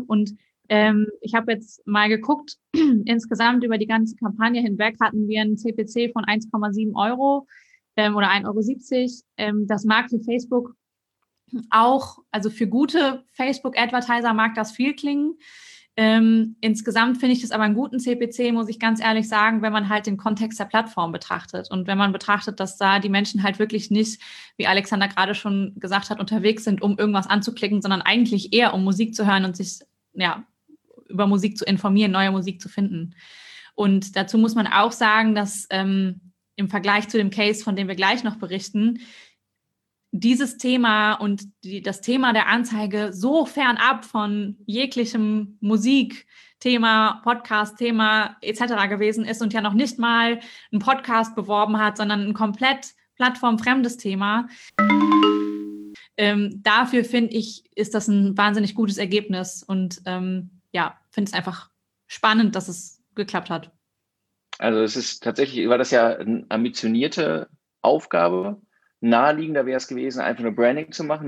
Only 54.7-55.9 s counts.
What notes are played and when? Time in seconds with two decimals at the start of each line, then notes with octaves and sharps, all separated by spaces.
54.79 G#3
54.90 D4
55.01 D#4
55.12 D#4
55.23 G#4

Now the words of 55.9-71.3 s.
Ähm, dafür finde ich, ist das ein wahnsinnig gutes Ergebnis und ähm, ja, finde es einfach spannend, dass es geklappt hat. Also es ist tatsächlich, war das ja eine ambitionierte Aufgabe naheliegender wäre es gewesen, einfach nur Branding zu machen.